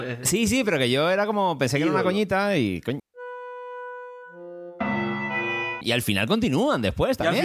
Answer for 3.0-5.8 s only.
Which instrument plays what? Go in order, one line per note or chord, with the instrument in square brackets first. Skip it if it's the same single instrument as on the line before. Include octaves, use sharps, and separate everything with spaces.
[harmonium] B4
F3
[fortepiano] C#2 [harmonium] A#2 [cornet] E5
[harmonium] A#2 E5 G5 [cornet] B4